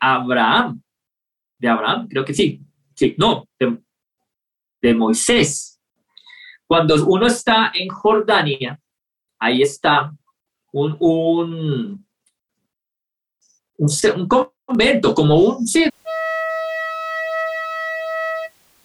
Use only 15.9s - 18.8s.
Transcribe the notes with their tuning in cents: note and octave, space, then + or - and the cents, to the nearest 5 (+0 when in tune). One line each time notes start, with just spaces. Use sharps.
E5 -35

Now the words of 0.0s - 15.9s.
Abraham. De Abraham, creo que sí. Sí, no, de, Moisés. Cuando uno está en Jordania, ahí está un, un, un, convento, como un, sí,